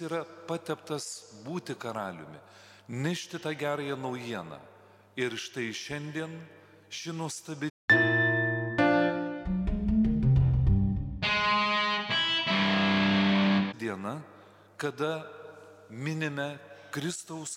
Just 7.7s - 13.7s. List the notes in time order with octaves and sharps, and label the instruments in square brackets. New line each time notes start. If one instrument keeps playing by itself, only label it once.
[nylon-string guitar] A#2 E4 [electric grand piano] A6
[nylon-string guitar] F3 [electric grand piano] D4
[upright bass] F#3
G#3
A3
D#3
C3
E2
C2
G2
C#3
[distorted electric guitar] G#3
E4
G2 E4